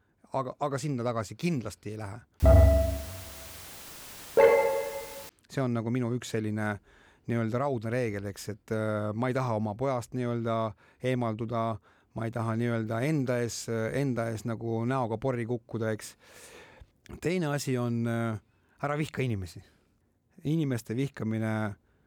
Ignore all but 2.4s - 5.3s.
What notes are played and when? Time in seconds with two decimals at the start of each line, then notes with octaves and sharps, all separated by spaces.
2.42 C#2 F#2 E5
4.37 A#4 C#5 A5 C7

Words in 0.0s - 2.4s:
aga, aga sinna tagasi kindlasti ei lähe.